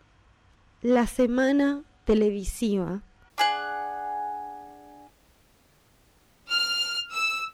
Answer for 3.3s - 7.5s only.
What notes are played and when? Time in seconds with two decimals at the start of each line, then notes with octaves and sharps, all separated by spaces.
3.38 D4 G#4 F#5
6.49 F6
7.13 E6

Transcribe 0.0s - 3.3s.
la semana televisiva